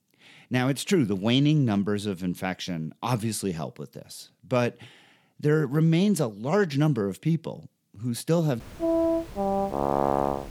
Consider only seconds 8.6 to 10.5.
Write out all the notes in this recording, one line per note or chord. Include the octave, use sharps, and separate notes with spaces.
E4
G3
C#2